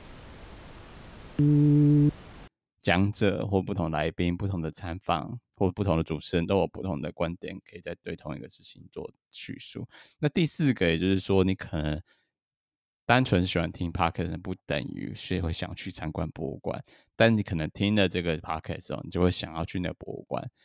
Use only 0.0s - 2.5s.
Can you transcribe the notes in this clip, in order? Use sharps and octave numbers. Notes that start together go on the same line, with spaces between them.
D3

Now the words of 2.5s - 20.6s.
讲者或不同来宾、不同的参访或不同的主持人，都有不同的观点，可以在对同一个事情做叙述。那第四个，也就是说，你可能 单纯喜欢听 podcast，不等于所以会想去参观博物馆，但你可能听了这个 podcast 你就会想要去那个博物馆。